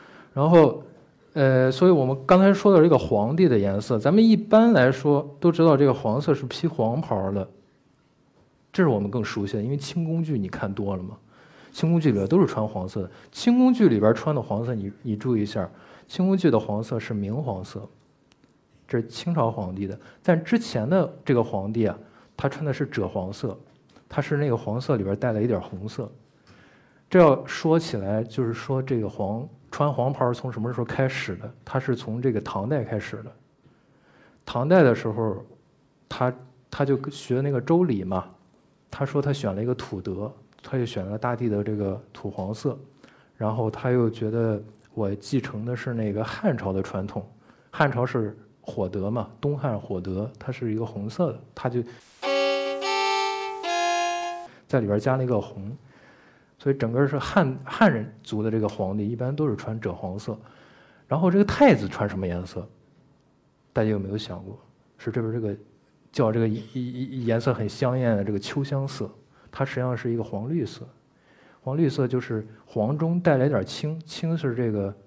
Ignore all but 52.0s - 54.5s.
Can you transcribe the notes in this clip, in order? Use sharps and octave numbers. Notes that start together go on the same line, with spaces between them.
C#4 G4
G4 A4
F4 G#5